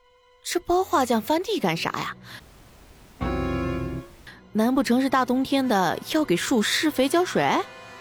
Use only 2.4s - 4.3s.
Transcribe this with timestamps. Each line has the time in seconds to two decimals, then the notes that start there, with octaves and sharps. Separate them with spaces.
3.21 B1 F2 C3 E3 C4 F4 F#4 C#5